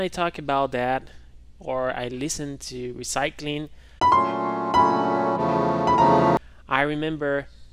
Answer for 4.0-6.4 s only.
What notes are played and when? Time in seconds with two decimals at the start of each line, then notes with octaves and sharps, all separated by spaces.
4.01 B5
4.12 A#2 F#3 A3 C#4 C6
4.74 A#2 F#3 A3 C#4 B5
5.37 E2 C#3 F3 A3
5.87 B5
5.98 E2 C#3 F3 A3 A#5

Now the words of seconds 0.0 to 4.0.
I talk about that or I listen to recycling